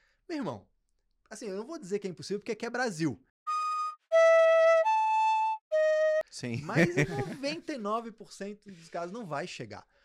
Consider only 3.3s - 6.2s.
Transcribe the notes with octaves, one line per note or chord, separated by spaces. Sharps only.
D#6
E5
A5
D#5